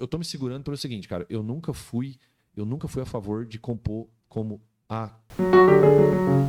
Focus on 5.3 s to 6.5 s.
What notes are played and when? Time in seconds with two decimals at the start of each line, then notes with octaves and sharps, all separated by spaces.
5.39 F#3
5.53 F#3 F#4
5.68 D3 G4
5.83 D3 G#4
5.98 F#3
6.13 F#3
6.27 C#3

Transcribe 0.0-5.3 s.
Eu tô me segurando pelo seguinte, cara. Eu nunca fui, eu nunca fui a favor de compor como a.